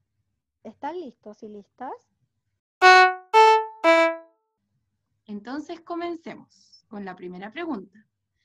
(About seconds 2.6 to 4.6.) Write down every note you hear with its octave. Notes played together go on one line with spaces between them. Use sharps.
F#4
A4
E4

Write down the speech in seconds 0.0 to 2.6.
¿Están listos y listas?